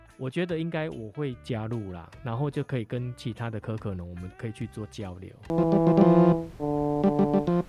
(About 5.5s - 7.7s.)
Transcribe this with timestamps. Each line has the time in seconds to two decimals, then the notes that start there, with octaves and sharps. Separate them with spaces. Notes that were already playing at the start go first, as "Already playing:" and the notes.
Already playing: E3
5.58 F3
5.72 G3
5.87 F3
5.97 G3
6.01 F3
6.60 D3
7.04 D3 G3
7.19 G3
7.34 G3
7.47 F3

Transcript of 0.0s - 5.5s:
我觉得应该我会加入啦，然后就可以跟其他的可可农，我们可以去做交流。